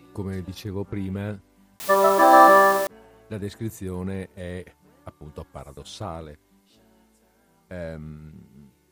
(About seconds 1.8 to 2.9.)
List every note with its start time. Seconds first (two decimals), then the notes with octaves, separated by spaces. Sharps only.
1.88 G3 D5
2.03 E5
2.18 C4 E4 D5
2.32 D5
2.47 G3